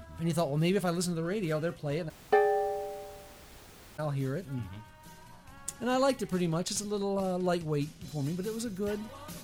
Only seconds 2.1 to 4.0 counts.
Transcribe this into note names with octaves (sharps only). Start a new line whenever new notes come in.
G#4 D5 G5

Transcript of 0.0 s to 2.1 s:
and you thought, "Well, maybe if I listen to the radio, they'll play it, and